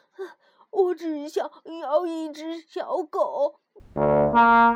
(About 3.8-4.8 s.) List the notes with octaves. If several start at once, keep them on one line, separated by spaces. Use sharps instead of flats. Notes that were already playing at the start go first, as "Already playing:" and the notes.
D2
A#3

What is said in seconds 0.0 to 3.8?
：“我只想要一只小狗，